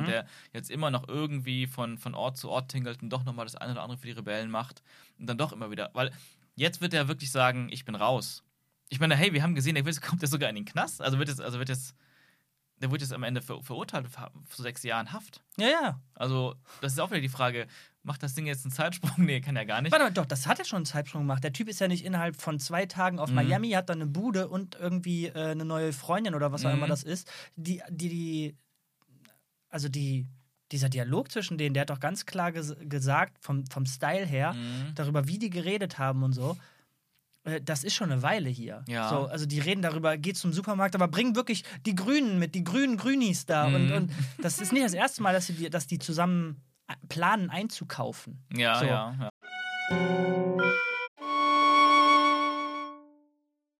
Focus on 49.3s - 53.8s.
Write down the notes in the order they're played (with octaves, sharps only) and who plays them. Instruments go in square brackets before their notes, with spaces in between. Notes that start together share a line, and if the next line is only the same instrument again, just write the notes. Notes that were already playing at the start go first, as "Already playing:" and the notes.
[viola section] F#5
[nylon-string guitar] C3 F3 [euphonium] F#3
[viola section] B4 [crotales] F6 D7
[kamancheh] D4 C#6